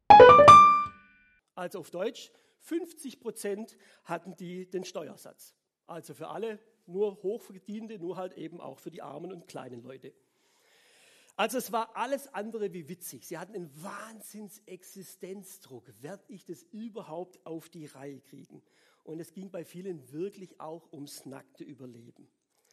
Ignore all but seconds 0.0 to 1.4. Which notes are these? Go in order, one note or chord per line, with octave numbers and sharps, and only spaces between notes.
G#5
B4
D6
D5
D6